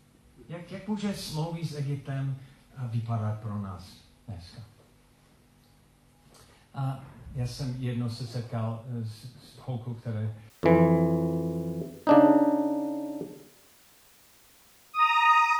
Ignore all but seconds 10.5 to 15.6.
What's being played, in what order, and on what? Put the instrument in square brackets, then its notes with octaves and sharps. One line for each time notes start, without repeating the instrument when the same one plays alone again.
[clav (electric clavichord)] F2 E3
C#3 D4 D#4
[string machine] A#5 D#6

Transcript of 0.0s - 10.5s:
Jak, jak může smlouvy s Egyptem a, vypadat pro nás dneska? A já jsem jednou se setkal s, s holkou, který